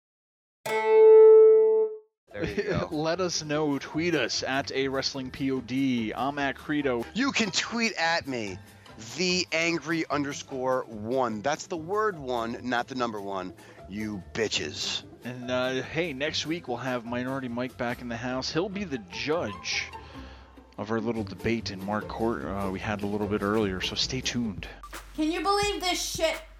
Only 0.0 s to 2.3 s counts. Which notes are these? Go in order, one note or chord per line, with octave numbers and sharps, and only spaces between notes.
A3 A4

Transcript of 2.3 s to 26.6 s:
There you go. let us know. Tweet us at a wrestling pod. I'm at Credo. You can tweet at me, the angry underscore one. That's the word one, not the number one. You bitches. And uh, hey, next week we'll have Minority Mike back in the house. He'll be the judge of our little debate in Mark Court uh, we had a little bit earlier. So stay tuned. Can you believe this shit?